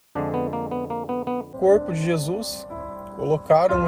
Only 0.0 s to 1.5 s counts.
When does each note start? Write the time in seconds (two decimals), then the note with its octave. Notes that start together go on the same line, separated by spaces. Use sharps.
0.15 F2 D3 F3 G#3 D4
0.34 B3
0.53 A#3
0.71 B3
0.90 A#3
1.09 B3
1.27 B3